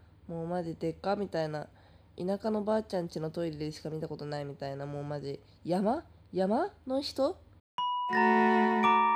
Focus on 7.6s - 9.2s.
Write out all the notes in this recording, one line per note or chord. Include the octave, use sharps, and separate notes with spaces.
B5
A3 F#4 A#5 A6 A#6
A#5 D6 D7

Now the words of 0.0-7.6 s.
もうマジでっかみたいな田舎のばあちゃん家のトイレでしか見たことないみたいなもうマジ山？山の人？